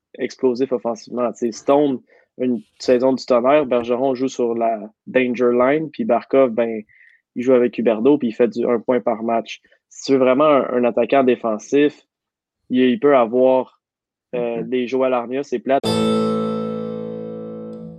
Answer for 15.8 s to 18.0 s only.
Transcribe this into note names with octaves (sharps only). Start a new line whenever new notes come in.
A1 A4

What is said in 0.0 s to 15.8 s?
explosifs offensivement. Stone, une saison du tonnerre, Bergeron joue sur la danger line, puis Barkov, ben, il joue avec Huberdo, puis il fait du un point par match. Si tu veux vraiment un, attaquant défensif, il, peut avoir euh, mm-hmm. des Joel Armia, c'est plat,